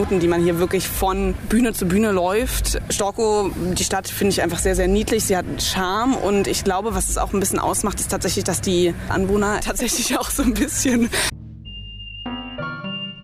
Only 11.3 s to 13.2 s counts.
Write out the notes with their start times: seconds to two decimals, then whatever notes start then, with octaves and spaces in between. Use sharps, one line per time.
11.31 C#2 A2 D#3
11.65 G#1 G2 F7
12.26 F2 B3
12.58 A#2 D3 E3 D5 C#6 F6
12.84 G3 F7